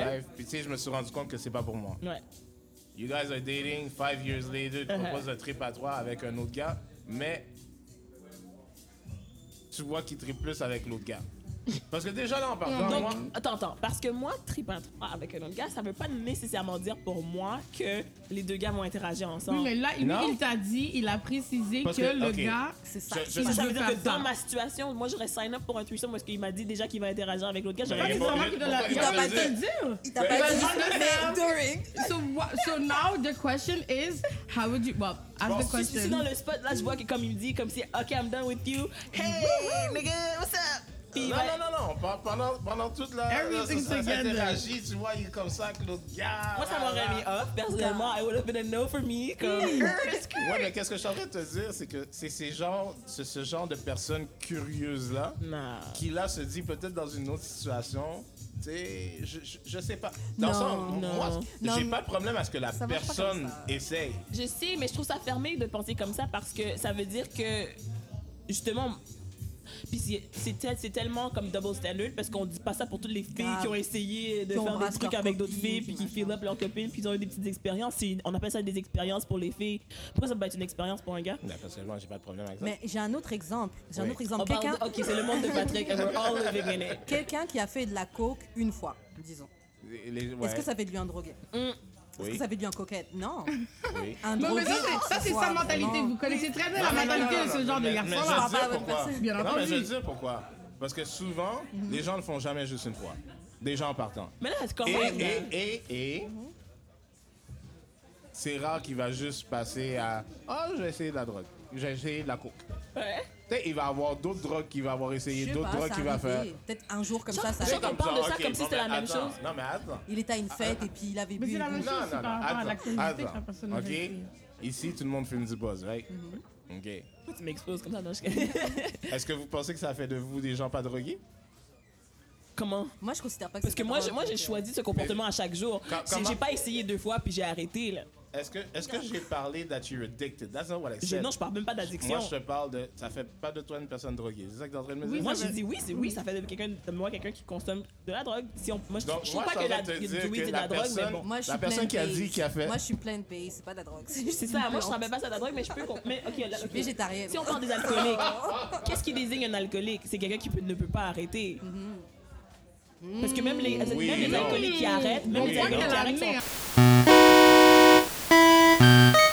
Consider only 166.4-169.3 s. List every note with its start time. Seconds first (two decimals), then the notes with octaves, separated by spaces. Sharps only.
166.77 B2
167.07 D#4 F#4 B4
168.31 E4 B5
168.80 B2 G6
169.14 D#5 C#7